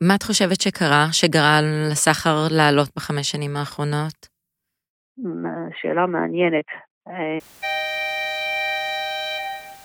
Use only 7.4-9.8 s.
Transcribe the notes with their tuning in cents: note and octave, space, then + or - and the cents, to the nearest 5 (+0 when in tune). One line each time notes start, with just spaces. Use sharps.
D#5 +0 G5 +0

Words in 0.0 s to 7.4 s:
מה את חושבת שקרה, שגרם לסחר לעלות בחמש שנים האחרונות? שאלה מעניינת.